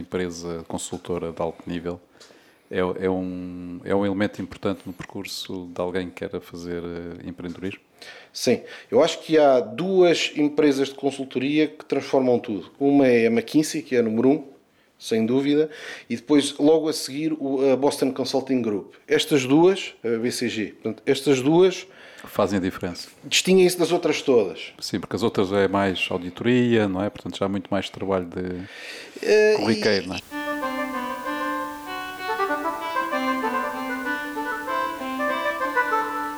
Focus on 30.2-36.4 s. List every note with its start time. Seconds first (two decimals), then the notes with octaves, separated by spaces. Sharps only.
30.31 D4
30.47 D5
30.62 C4 C5
30.78 D5
30.93 B3 C5
31.09 C5
31.25 D4 C5
31.40 C5
31.87 F#4
32.18 F#4
32.28 A4
32.39 G4
32.49 D4
32.64 E4
32.80 E4
32.95 C5
33.12 C4 D5
33.27 C5
33.43 B3 A4
33.53 C5
33.63 D5
33.74 C4
33.89 B4
34.05 D4 B4
34.36 D4 A4
34.45 B4
34.51 A4
34.67 E4 C5
34.99 C4
35.19 D5
35.29 E4 C5
35.45 D5
35.60 D4 C5
35.76 B4
35.91 A4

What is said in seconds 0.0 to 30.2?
empresa consultora de alto nível, é, é, um, é um elemento importante no percurso de alguém que queira fazer uh, empreendedorismo? Sim, eu acho que há duas empresas de consultoria que transformam tudo. Uma é a McKinsey, que é a número um, sem dúvida, e depois, logo a seguir, a Boston Consulting Group. Estas duas, a BCG, portanto, estas duas fazem a diferença. Distinguem-se das outras todas. Sim, porque as outras é mais auditoria, não é? Portanto, já há muito mais trabalho de uh, corriqueiro, e, não é?